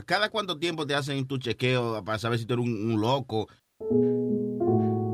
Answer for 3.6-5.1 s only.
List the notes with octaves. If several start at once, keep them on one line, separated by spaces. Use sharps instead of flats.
A4
B2 G#4
G#3
F4
A2 F#4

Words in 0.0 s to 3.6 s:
¿Cada cuánto tiempo te hacen tu chequeo para saber si tú eres un, un loco